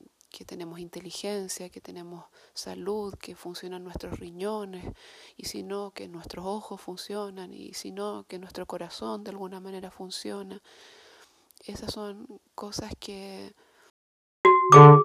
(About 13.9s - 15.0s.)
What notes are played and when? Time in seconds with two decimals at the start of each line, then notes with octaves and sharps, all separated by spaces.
14.45 F#4
14.72 D3 G#4 D6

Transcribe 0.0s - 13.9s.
que tenemos inteligencia, que tenemos salud, que funcionan nuestros riñones, y si no, que nuestros ojos funcionan, y si no, que nuestro corazón de alguna manera funciona. Esas son cosas que,